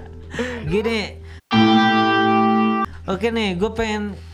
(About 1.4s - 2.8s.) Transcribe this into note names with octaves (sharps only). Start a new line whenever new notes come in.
A2 G4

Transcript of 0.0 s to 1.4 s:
Gini,